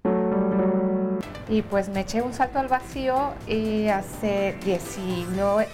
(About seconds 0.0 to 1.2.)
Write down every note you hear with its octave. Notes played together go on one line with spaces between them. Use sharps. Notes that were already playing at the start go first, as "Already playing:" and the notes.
F#3 A3
G3
G3
F#3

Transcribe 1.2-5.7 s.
y pues me eché un salto al vacío y hace 19,